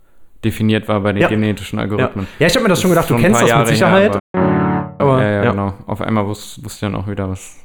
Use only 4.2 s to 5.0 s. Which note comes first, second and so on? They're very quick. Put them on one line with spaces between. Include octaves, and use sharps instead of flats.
F#3 F#2 A2 D3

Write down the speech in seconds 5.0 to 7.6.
aber, aber ja, ja, genau. Auf einmal wusste, wusste ich dann auch wieder was.